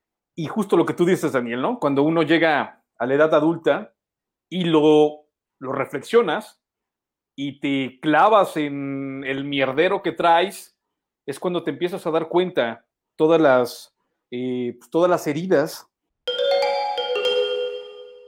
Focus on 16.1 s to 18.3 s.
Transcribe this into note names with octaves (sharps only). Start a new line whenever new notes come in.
B4
C#5
F#5
G#5
B4
G#4
B4